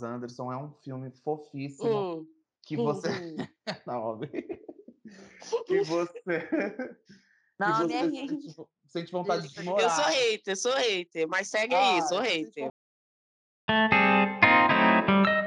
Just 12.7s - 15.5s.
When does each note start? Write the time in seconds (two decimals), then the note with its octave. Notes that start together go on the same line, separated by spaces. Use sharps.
13.69 A3
13.92 G3 C4 G#4 A4
14.43 A#3 C4 D#4 F4
14.69 F#3 A3 C4 D#4 E4
15.08 G3
15.25 D#5 E6